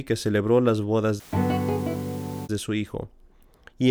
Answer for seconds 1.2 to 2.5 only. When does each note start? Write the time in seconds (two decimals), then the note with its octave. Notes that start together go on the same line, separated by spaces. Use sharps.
1.32 G2 D3 F#3 B3 E4
1.50 F#4
1.68 G#4
1.86 E4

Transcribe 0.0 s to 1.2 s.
que celebró las bodas